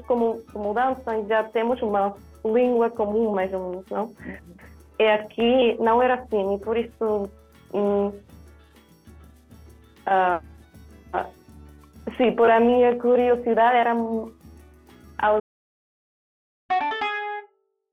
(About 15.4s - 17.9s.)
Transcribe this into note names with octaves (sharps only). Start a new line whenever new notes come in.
F#4
D4
A4
G#4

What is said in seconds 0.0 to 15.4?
como como dançam já temos uma língua comum mais ou menos não? E aqui não era assim e por isso hum, ah, ah, Sim, por a minha curiosidade era ao